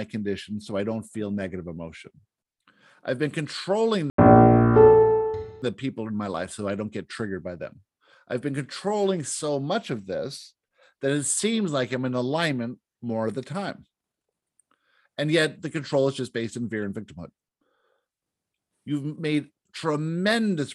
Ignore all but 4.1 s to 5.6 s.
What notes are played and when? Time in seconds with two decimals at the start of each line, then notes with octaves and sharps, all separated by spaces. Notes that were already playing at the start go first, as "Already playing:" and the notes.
4.18 A#1
4.76 A4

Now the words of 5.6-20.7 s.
the people in my life so I don't get triggered by them. I've been controlling so much of this that it seems like I'm in alignment more of the time. And yet the control is just based in fear and victimhood. You've made tremendous